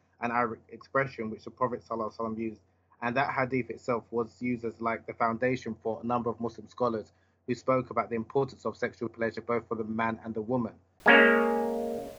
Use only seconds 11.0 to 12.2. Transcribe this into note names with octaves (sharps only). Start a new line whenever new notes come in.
G#3 A#3 C#4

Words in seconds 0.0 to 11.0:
and Arabic expression which the Prophet ﷺ used. And that hadith itself was used as like the foundation for a number of Muslim scholars who spoke about the importance of sexual pleasure both for the man and the woman.